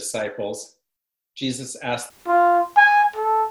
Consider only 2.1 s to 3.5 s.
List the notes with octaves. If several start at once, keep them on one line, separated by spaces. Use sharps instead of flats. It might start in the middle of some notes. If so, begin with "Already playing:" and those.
F4
G#5
A4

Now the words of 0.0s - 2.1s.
disciples. Jesus asked